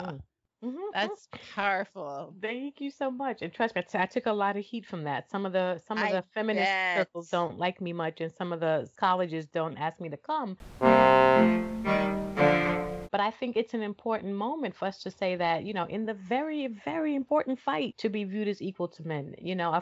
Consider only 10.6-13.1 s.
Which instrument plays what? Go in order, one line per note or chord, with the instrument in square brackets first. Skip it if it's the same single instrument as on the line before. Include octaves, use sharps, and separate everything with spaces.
[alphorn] C3 [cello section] G3 A#3
[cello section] F3 A3
D#3 G3
D3 F3